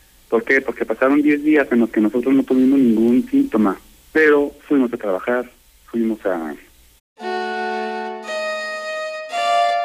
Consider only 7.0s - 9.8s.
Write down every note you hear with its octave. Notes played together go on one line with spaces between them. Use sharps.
A3 F#4
D#5
D5 F5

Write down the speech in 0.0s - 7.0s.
¿Por qué? Porque pasaron 10 días en los que nosotros no tuvimos ningún síntoma, pero fuimos a trabajar, fuimos a